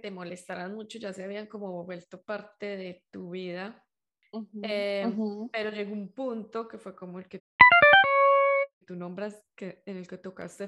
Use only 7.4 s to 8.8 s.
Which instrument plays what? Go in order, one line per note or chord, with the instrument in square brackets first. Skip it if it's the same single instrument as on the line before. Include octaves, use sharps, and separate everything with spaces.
[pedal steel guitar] B5
F5
D5
G5
C#5